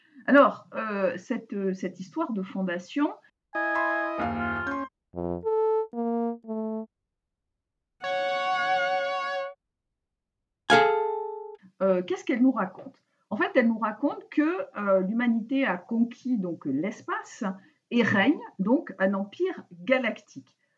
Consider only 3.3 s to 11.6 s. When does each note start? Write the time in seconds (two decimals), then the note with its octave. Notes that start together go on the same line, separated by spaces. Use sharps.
3.55 E4 D#5 G#5
3.75 E5 B5 C6
4.18 F#1 D#2 F5
4.39 F4
4.67 C#4 C6 G6
5.15 F2
5.45 A4
5.94 A#3
6.46 A3
8.04 C#5 F#5
10.70 G#4 A4 F5 G#5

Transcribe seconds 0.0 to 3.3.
Alors, cette, cette histoire de fondation,